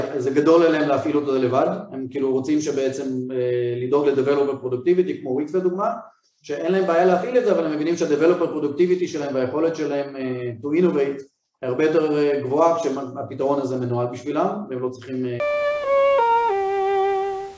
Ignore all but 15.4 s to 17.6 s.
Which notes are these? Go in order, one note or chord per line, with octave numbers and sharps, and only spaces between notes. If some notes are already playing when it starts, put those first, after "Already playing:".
Already playing: D5
C#5
A#4
G4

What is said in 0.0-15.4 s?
זה גדול עליהם להפעיל אותו לבד, הם כאילו רוצים שבעצם לדאוג ל-Developer Productivity, כמו וויקס לדוגמה, שאין להם בעיה להפעיל את זה, אבל הם מבינים שה-Developer Productivity שלהם והיכולת שלהם to innovate הרבה יותר גבוהה כשהפתרון הזה מנוהל בשבילם, והם לא צריכים